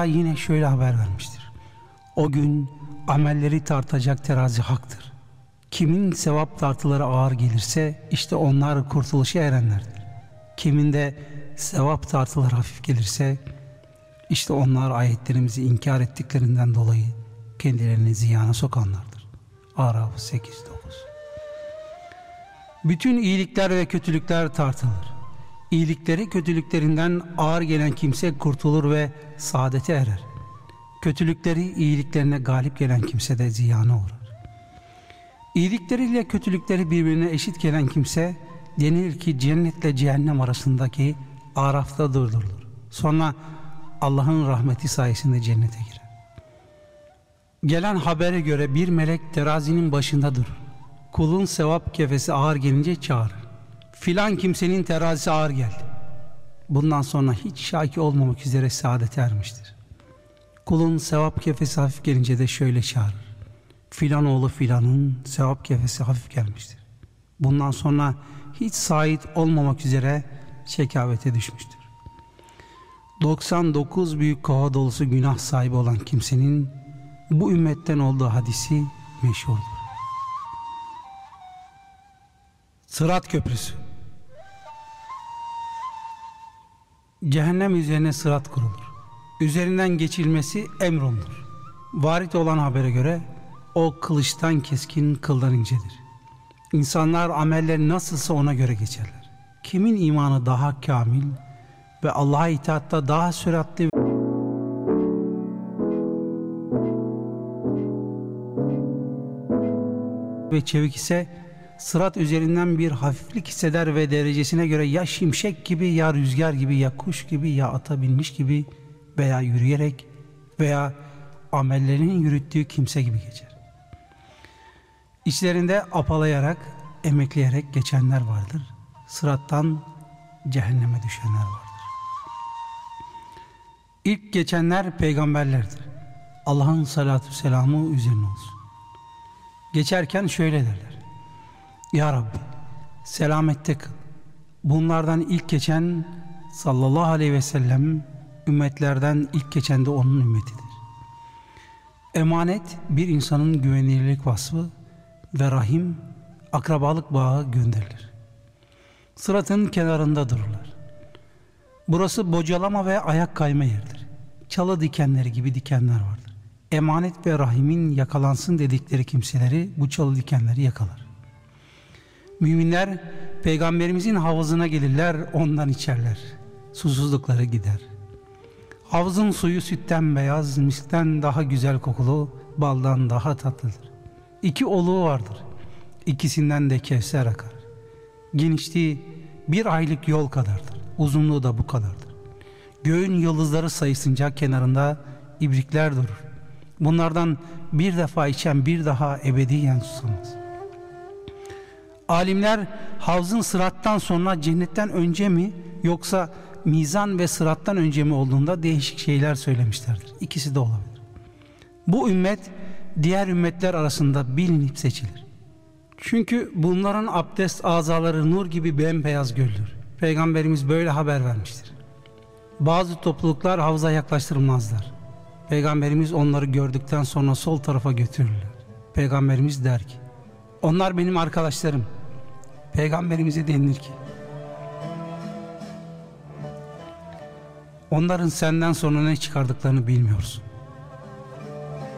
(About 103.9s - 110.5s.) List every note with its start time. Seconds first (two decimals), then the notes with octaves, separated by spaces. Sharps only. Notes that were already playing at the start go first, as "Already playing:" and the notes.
103.93 B2 A3 C#4 E4
104.85 D3 F#3 A3 D4
105.79 E3 G#3 B3
106.71 B2 A3 E4
107.64 B2 G#3 D4
108.57 C#3 G#3 B3 D4
109.49 A2 G#3 B3 E4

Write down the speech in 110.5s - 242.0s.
ve çevik ise sırat üzerinden bir hafiflik hisseder ve derecesine göre ya şimşek gibi ya rüzgar gibi ya kuş gibi ya ata binmiş gibi veya yürüyerek veya amellerinin yürüttüğü kimse gibi geçer. İçlerinde apalayarak, emekleyerek geçenler vardır. Sırattan cehenneme düşenler vardır. İlk geçenler peygamberlerdir. Allah'ın salatü selamı üzerine olsun. Geçerken şöyle derler. Ya Rabbi selamette kıl. Bunlardan ilk geçen sallallahu aleyhi ve sellem ümmetlerden ilk geçen de onun ümmetidir. Emanet bir insanın güvenilirlik vasfı ve rahim akrabalık bağı gönderilir. Sıratın kenarında dururlar. Burası bocalama ve ayak kayma yerdir. Çalı dikenleri gibi dikenler vardır. Emanet ve rahimin yakalansın dedikleri kimseleri bu çalı dikenleri yakalar. Müminler peygamberimizin havuzuna gelirler ondan içerler. Susuzlukları gider. Havuzun suyu sütten beyaz, miskten daha güzel kokulu, baldan daha tatlıdır. İki oluğu vardır. İkisinden de kevser akar. Genişliği bir aylık yol kadardır. Uzunluğu da bu kadardır. Göğün yıldızları sayısınca kenarında ibrikler durur. Bunlardan bir defa içen bir daha ebediyen susamaz. Alimler havzın sırattan sonra cennetten önce mi yoksa mizan ve sırattan önce mi olduğunda değişik şeyler söylemişlerdir. İkisi de olabilir. Bu ümmet diğer ümmetler arasında bilinip seçilir. Çünkü bunların abdest azaları nur gibi bembeyaz göldür. Peygamberimiz böyle haber vermiştir. Bazı topluluklar havuza yaklaştırmazlar. Peygamberimiz onları gördükten sonra sol tarafa götürürler. Peygamberimiz der ki, onlar benim arkadaşlarım. Peygamberimize denilir ki, onların senden sonra ne çıkardıklarını bilmiyorsun.